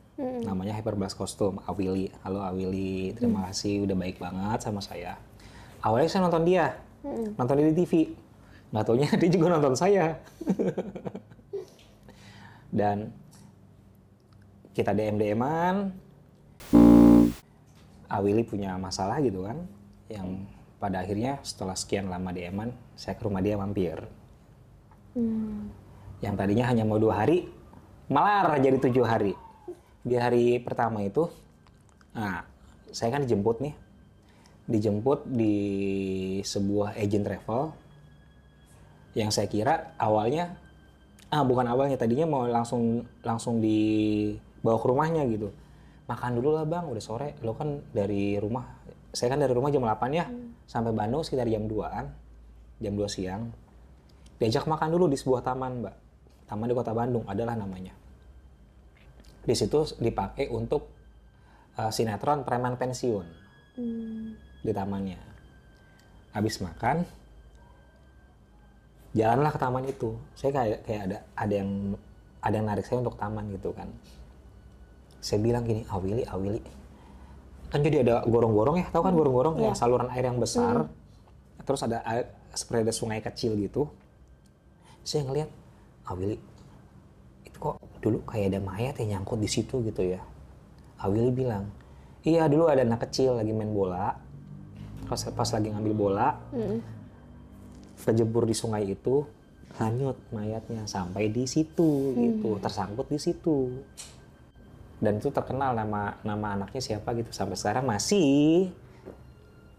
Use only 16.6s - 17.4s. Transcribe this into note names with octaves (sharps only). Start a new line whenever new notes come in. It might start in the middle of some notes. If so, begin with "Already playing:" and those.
A#1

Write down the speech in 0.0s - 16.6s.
Namanya Hyperbass Custom, Awili. Halo Awili, terima kasih udah baik banget sama saya. Awalnya saya nonton dia, nonton dia di TV. Nggak taunya dia juga nonton saya. Dan kita DM-DM-an,